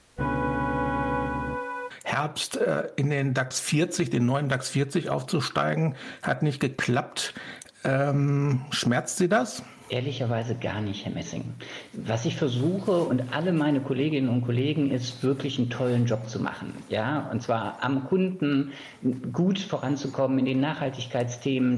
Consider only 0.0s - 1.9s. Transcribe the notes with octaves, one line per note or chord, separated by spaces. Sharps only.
C#2 B2 D3 C#4 B4